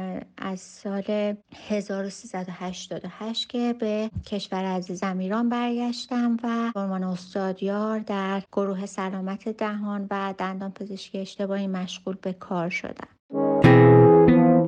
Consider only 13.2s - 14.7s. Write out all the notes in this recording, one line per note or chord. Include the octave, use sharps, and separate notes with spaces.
D#3 G#3 C#4
B2 E3 C4 G#4
F3 B3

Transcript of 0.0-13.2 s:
از سال 1388 که به کشور عزیزم ایران برگشتم و عنوان استادیار در گروه سلامت دهان و دندان پزشکی اشتباهی مشغول به کار شدم.